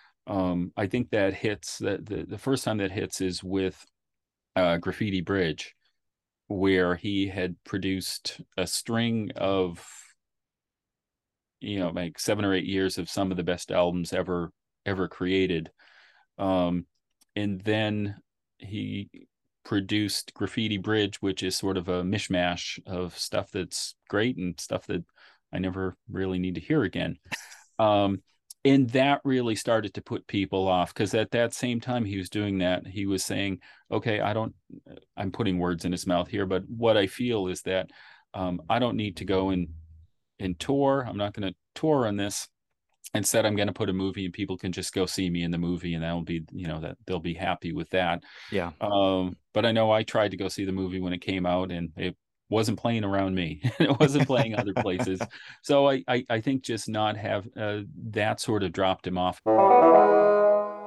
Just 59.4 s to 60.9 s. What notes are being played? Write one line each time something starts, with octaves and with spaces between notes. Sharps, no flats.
A2
G3
B3
E3
G#3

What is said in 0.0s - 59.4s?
um, I think that hits that the, the first time that hits is with uh, Graffiti Bridge, where he had produced a string of you know like seven or eight years of some of the best albums ever ever created. Um and then he produced graffiti bridge which is sort of a mishmash of stuff that's great and stuff that i never really need to hear again. Um and that really started to put people off because at that same time he was doing that he was saying okay i don't i'm putting words in his mouth here but what i feel is that um, i don't need to go and and tour. I'm not going to tour on this instead i'm going to put a movie and people can just go see me in the movie and that'll be you know that they'll be happy with that. Yeah. um, but i know i tried to go see the movie when it came out and it wasn't playing around me. It wasn't playing other places. So I, I i think just not have uh, that sort of dropped him off